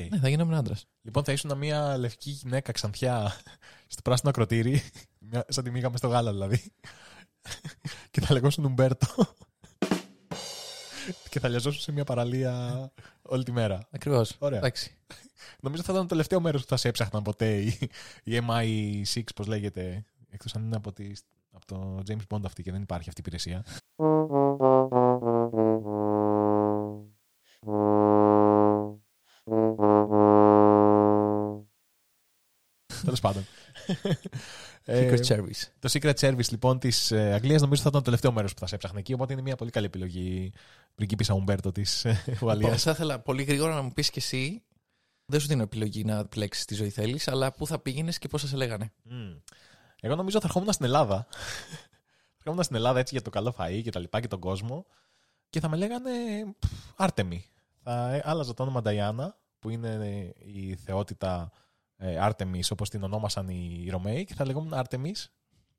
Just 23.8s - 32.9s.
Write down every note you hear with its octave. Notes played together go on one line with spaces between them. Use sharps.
D#3
C#3
C3
B2
A#2
A2
G#2
G#2
A2
G#2
G#2